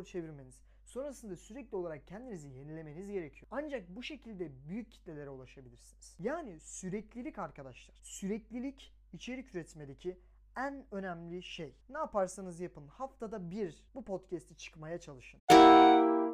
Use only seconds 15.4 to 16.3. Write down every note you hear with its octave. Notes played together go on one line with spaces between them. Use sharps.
A#3 E4 G4 F#5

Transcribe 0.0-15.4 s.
çevirmeniz. Sonrasında sürekli olarak kendinizi yenilemeniz gerekiyor. Ancak bu şekilde büyük kitlelere ulaşabilirsiniz. Yani süreklilik arkadaşlar. Süreklilik içerik üretmedeki en önemli şey. Ne yaparsanız yapın haftada bir bu podcast'i çıkmaya çalışın.